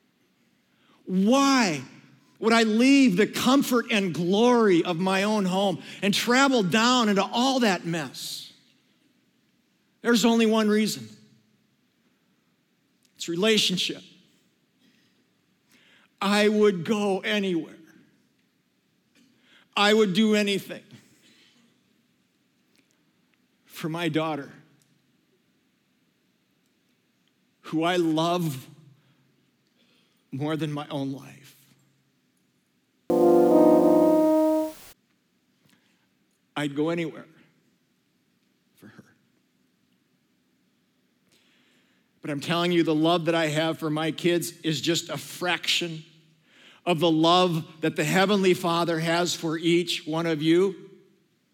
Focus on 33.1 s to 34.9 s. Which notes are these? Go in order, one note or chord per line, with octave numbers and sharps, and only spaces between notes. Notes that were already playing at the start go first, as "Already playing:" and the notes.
Already playing: G2 F3 B3 D4
F4
D#4
D#4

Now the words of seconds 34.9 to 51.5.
I'd go anywhere for her. But I'm telling you, the love that I have for my kids is just a fraction of the love that the Heavenly Father has for each one of you.